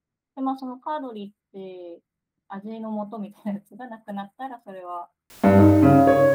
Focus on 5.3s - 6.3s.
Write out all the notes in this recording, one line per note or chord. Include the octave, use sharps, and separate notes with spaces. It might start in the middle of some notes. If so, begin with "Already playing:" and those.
G2
D#4
C#3
C#5